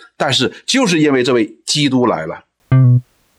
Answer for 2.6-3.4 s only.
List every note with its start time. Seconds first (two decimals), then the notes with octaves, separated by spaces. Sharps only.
2.72 C3
2.84 B2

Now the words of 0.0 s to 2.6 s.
但是就是因为这位基督来了，